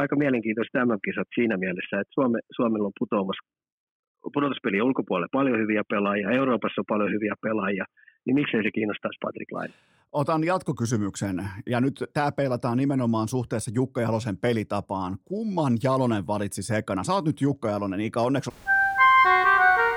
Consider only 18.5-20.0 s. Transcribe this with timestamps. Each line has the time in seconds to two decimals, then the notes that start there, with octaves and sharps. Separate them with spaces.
18.68 G5
18.99 C6
19.25 F#4
19.44 G4
19.59 F#5
19.77 A#4